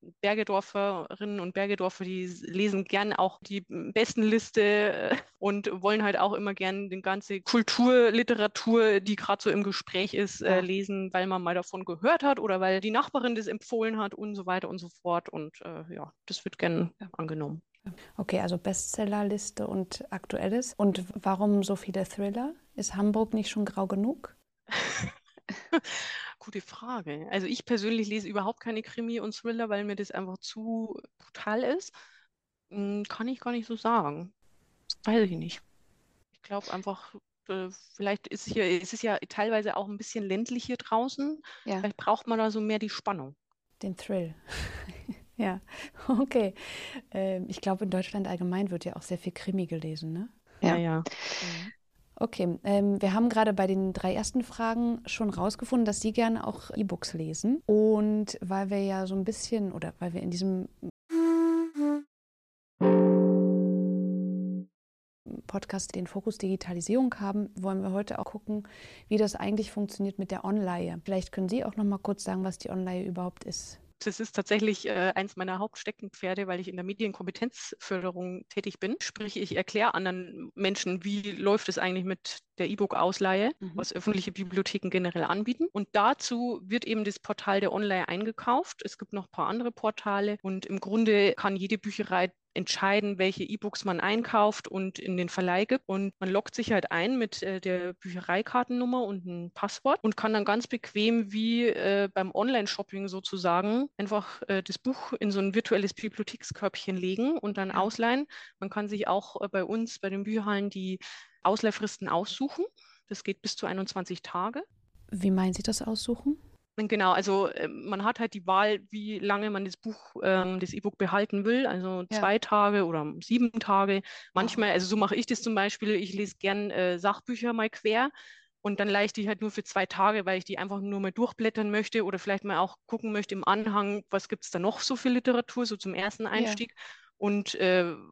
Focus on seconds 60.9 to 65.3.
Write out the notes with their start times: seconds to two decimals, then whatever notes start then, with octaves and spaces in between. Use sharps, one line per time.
61.11 E4
61.76 D4
62.81 F#3 D4 G4 A4 C5 A#5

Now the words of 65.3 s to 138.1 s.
Podcast den Fokus Digitalisierung haben, wollen wir heute auch gucken, wie das eigentlich funktioniert mit der Online. Vielleicht können Sie auch noch mal kurz sagen, was die Online überhaupt ist. Das ist tatsächlich äh, eins meiner Hauptsteckenpferde, weil ich in der Medienkompetenzförderung tätig bin. Sprich, ich erkläre anderen Menschen, wie läuft es eigentlich mit der E-Book-Ausleihe, Mhm. was öffentliche Bibliotheken generell anbieten. Und dazu wird eben das Portal der Online eingekauft. Es gibt noch ein paar andere Portale und im Grunde kann jede Bücherei entscheiden, welche E-Books man einkauft und in den Verleih gibt. Und man loggt sich halt ein mit äh, der Büchereikartennummer und einem Passwort und kann dann ganz bequem wie äh, beim Online-Shopping sozusagen einfach äh, das Buch in so ein virtuelles Bibliothekskörbchen legen und dann ausleihen. Man kann sich auch äh, bei uns, bei den Bücherhallen, die Ausleihfristen aussuchen. Das geht bis zu 21 Tage. Wie meinen Sie das aussuchen? Genau, also äh, man hat halt die Wahl, wie lange man das Buch, ähm, das E-Book behalten will. Also Ja. zwei Tage oder sieben Tage. Manchmal, also so mache ich das zum Beispiel. Ich lese gern äh, Sachbücher mal quer und dann leihe ich die halt nur für zwei Tage, weil ich die einfach nur mal durchblättern möchte oder vielleicht mal auch gucken möchte im Anhang, was gibt's da noch so für Literatur, so zum ersten Einstieg. Und äh,